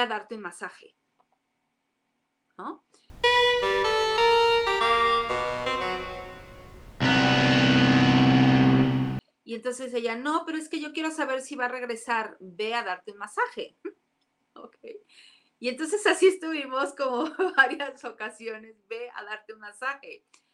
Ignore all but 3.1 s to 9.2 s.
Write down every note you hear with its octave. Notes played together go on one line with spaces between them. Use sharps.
B4
G3
A4
A#4
G4
A#3
B2
C4
F#3
C2 B3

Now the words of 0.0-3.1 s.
a darte un masaje. ¿no?